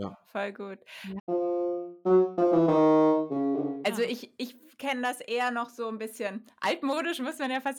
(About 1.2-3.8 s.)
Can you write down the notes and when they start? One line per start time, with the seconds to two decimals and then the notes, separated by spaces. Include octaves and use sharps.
1.28 F3
2.05 F#3
2.38 F3
2.52 E3
2.68 D#3
3.30 C#3
3.55 D3
3.61 C#3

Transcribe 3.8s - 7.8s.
Also ich, ich kenne das eher noch so ein bisschen altmodisch, muss man ja fast